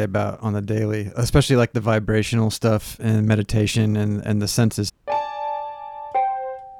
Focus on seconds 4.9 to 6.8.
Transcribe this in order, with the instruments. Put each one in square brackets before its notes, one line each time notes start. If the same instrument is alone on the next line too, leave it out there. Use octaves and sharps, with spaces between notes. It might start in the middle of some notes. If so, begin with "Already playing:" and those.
[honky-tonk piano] D5 G#5 A5
[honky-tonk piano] C5 [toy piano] G5